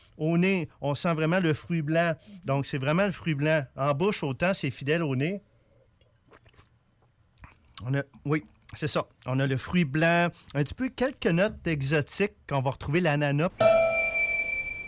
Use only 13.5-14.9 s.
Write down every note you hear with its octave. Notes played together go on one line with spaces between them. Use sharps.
E5 D7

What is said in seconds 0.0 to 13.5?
au nez, on sent vraiment le fruit blanc. Donc, c'est vraiment le fruit blanc. En bouche, autant, c'est fidèle au nez. On a, oui, c'est ça. On a le fruit blanc, un petit peu quelques notes exotiques qu'on va retrouver, l'ananas